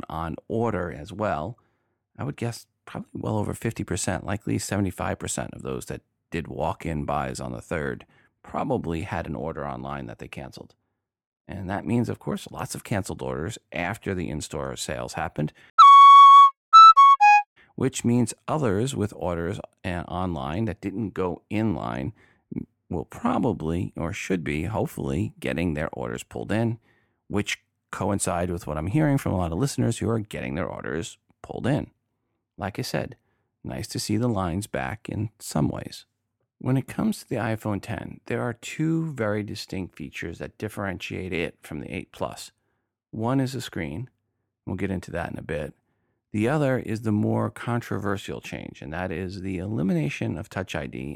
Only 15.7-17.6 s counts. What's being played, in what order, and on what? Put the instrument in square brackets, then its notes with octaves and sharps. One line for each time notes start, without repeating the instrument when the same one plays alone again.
[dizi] E6
C#6
E6
C#6
G#5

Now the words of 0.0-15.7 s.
on order as well. I would guess probably well over 50%, likely 75% of those that did walk in buys on the third probably had an order online that they canceled. And that means, of course, lots of canceled orders after the in store sales happened,